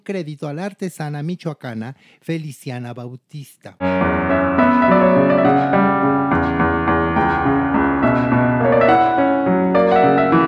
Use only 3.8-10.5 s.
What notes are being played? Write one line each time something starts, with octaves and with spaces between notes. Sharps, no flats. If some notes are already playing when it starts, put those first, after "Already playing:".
Already playing: F#2 C#4
E2
C#4 E5
B3 E5
E5
F#3 D5
C#5
C#3
D5
E5
C#3 F#5
G3
C#3
E2
E2
E2
C#2 G5
C#3
C#2
B2 E5
B2
A#3 C#5
D5
E5
E4 F#5
C#4
F#3
A#3 D5
F#5
E5
C#3
E5
E3